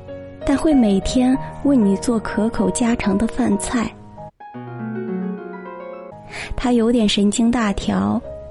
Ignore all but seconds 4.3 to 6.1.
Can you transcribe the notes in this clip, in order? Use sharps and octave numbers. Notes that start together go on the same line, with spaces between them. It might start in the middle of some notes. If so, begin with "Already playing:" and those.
G#5
B2
F4
A3
F#4
F#3
G#4
F4
B5
C5
C#5
E6